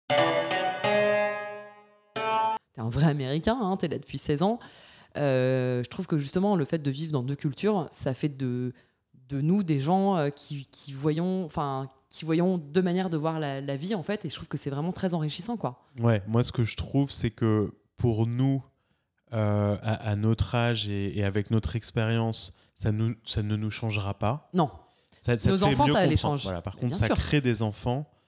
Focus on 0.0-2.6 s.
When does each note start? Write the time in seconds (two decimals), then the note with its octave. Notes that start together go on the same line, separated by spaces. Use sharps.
0.10 D3
0.18 E3
0.51 F#3
0.84 G#3
2.16 A3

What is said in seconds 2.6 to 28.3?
es un vrai Américain, hein, t'es là depuis 16 ans. Euh, je trouve que justement, le fait de vivre dans deux cultures, ça fait de, de nous des gens euh, qui, qui voyons, enfin, qui voyons deux manières de voir la, vie, en fait, et je trouve que c'est vraiment très enrichissant, quoi. Ouais, moi, ce que je trouve, c'est que pour nous, euh, à, notre âge et, avec notre expérience, ça, nous, ça ne nous changera pas. Non. Ça, Nos enfants, ça les change. Voilà, par contre, ça crée des enfants